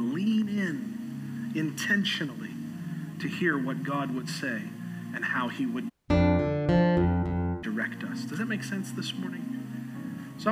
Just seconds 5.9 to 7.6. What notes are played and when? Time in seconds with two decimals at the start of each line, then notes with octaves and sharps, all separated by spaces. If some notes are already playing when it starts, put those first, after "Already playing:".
6.10 F2 D4
6.39 D3
6.69 F3
6.97 F2
7.26 F2